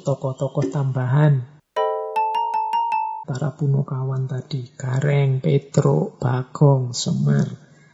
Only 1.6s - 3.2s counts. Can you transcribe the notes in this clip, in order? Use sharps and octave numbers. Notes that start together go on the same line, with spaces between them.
A4 C5 D#5 G5 B5
A5
A#5
A5
A#5
A5